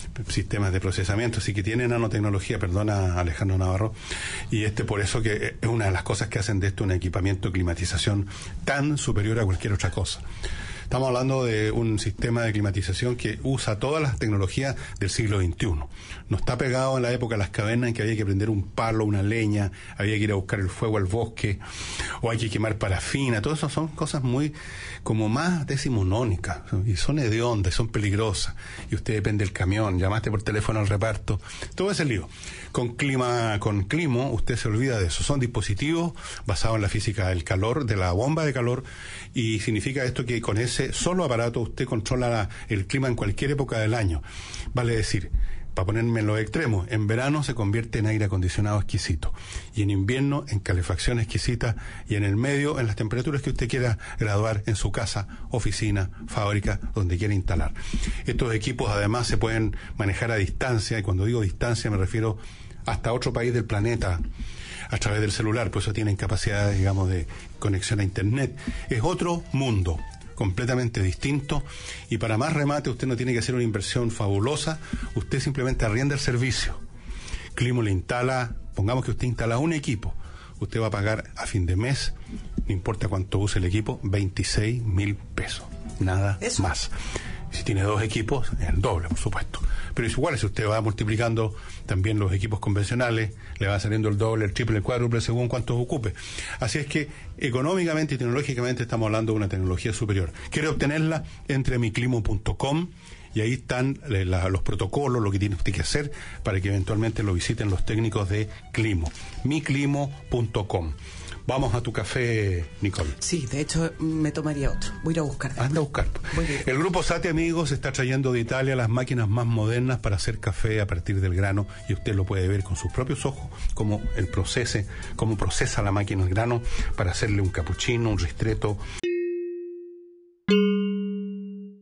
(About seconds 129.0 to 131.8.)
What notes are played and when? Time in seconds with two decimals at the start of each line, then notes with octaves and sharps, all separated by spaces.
129.03 F4
130.48 G3 G#4 F7